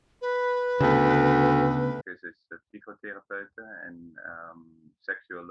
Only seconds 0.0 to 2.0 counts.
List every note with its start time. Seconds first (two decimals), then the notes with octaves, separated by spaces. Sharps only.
0.22 B4
0.80 D2 C#3 B3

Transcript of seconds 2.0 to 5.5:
Ze is uh, en um,